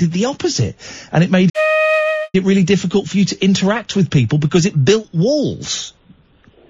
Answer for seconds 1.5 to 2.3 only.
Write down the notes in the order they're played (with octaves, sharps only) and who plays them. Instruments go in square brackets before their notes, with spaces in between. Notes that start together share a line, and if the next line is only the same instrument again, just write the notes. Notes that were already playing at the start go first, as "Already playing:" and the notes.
[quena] D#5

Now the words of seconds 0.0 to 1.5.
did the opposite, and it made